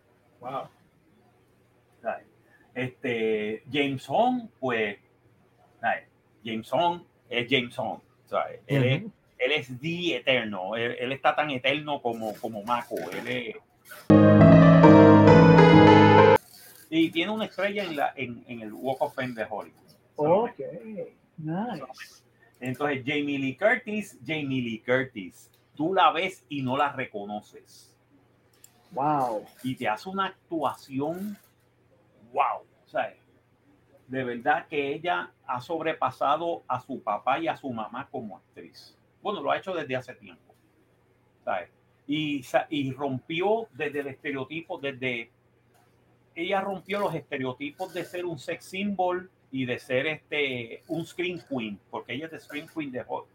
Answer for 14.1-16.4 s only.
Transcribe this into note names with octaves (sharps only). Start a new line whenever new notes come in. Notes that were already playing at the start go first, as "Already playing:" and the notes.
Already playing: G#2 D#3 C5 C#5 D#5
A1 E5
D#5
D5
C#5
G#2 D#3 A#4 C5
A1 A4 B4
G#4 A#4
G#2 D#3
A4 B4
A#4 C5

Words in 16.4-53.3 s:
y tiene una estrella en, la, en, en el Walk of Fame de Hollywood. Ok, nice. Entonces, Jamie Lee Curtis, Jamie Lee Curtis, tú la ves y no la reconoces. Wow. Y te hace una actuación, wow. ¿sabes? De verdad que ella ha sobrepasado a su papá y a su mamá como actriz. Bueno, lo ha hecho desde hace tiempo. ¿sabes? Y, y rompió desde el estereotipo, desde... Ella rompió los estereotipos de ser un sex symbol y de ser este un screen queen, porque ella es de screen queen de,